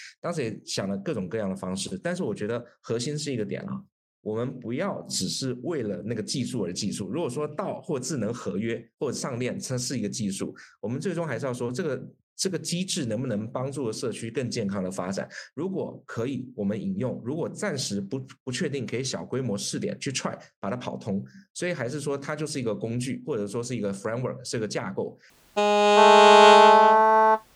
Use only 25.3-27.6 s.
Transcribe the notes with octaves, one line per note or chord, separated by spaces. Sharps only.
G#3
A3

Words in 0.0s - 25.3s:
当时也想了各种各样的方式，但是我觉得核心是一个点啊，我们不要只是为了那个技术而技术。如果说道或智能合约或者上链它是一个技术，我们最终还是要说这个。这个机制能不能帮助社区更健康的发展？如果可以，我们引用；如果暂时不不确定，可以小规模试点去 try 把它跑通。所以还是说，它就是一个工具，或者说是一个 framework，是个架构。